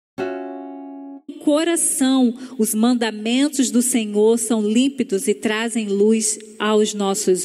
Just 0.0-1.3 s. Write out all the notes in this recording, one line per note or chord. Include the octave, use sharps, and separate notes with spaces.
C#4 F4 F#4 E5